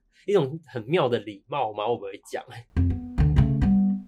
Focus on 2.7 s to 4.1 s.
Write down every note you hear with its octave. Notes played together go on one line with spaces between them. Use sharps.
F2
B3
D2 D3
C#3 A3
G3 B3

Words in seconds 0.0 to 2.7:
一种很妙的礼貌吗？我不会讲。